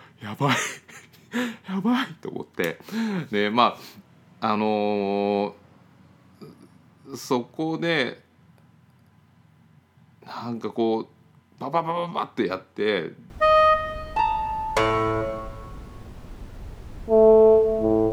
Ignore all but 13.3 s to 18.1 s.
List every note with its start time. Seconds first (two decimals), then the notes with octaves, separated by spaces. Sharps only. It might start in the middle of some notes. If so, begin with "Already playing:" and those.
13.41 D#5
14.16 A5 A#5
14.77 A2
17.10 A3
17.80 A2